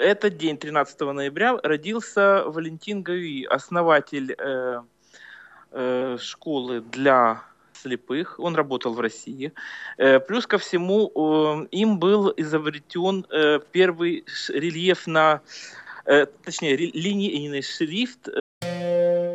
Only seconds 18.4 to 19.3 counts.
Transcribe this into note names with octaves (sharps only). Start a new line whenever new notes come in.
F3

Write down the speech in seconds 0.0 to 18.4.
этот день, 13 ноября, родился Валентин Гаюи, основатель школы для слепых, он работал в России. Э, плюс ко всему, им был изобретен э, первый рельеф на, э, точнее, линейный шрифт